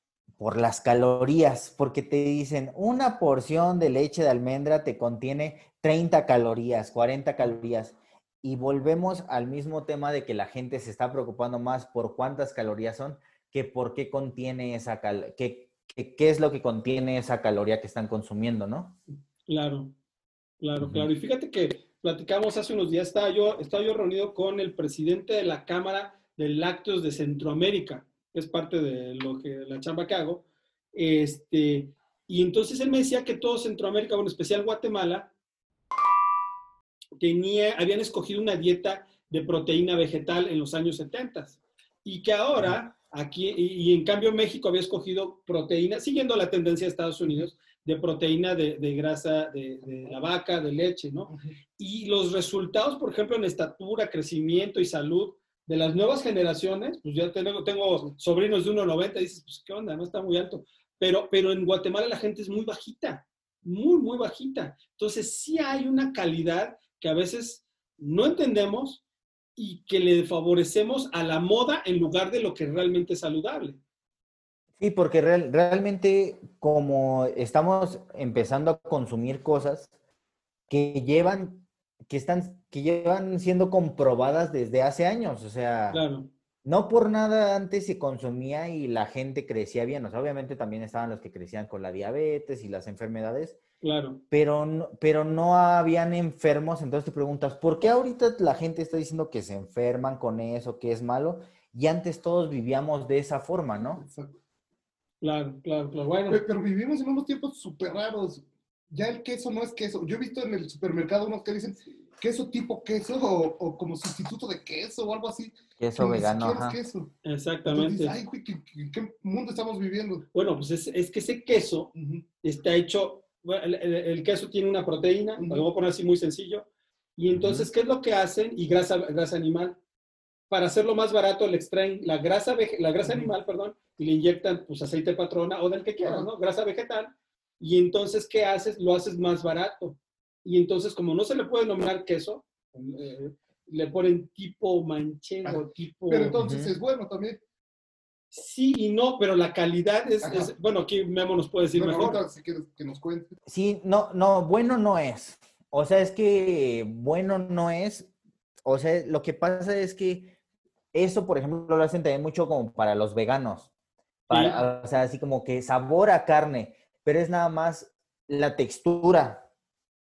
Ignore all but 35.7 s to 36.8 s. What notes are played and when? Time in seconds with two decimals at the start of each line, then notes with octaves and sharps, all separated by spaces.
35.91 C6
35.98 D6
36.05 B5